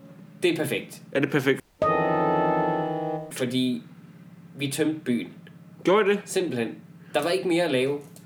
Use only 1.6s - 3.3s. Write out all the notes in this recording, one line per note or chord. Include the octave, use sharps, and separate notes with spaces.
F2 D#3 E3 C#4 A4 D#5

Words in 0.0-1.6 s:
Det er perfekt, Er det perfekt?